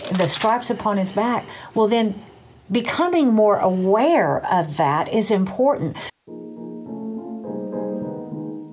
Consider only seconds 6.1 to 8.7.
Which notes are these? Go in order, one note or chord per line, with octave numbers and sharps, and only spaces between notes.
F3 A#3 D#4 G#4
F3 A#3 D#4 G#4
A3 C#4 F4
A3 C#4 F4
G3 A#3 D#4 G#4 C5
G3 A#3 D#4 G#4 C5
D#3 G#3 B3 D#4
D#3 G#3 B3 D#4